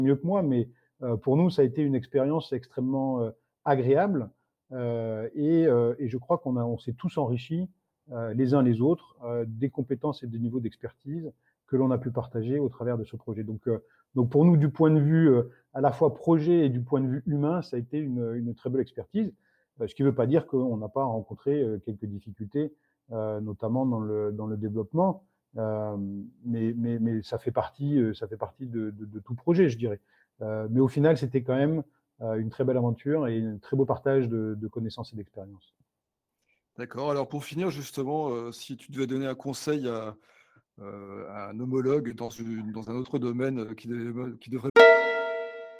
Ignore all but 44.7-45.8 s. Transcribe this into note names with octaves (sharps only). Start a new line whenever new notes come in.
A#4 E5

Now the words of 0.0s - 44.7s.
mieux que moi, mais euh, pour nous, ça a été une expérience extrêmement agréable. Et, et, je crois qu'on on s'est tous enrichis les uns les autres des compétences et des niveaux d'expertise que l'on a pu partager au travers de ce projet. Donc, euh, donc pour nous, du point de vue euh, à la fois projet et du point de vue humain, ça a été une, très belle expertise. Euh, ce qui ne veut pas dire qu'on n'a pas rencontré quelques difficultés, notamment dans le, dans le développement. mais, mais, mais ça fait partie, ça fait partie de, tout projet, je dirais. mais au final, c'était quand même une très belle aventure et un très beau partage de, connaissances et d'expériences. D'accord. Alors pour finir, justement, si tu devais donner un conseil à, un homologue dans, un autre domaine euh, qui, devrait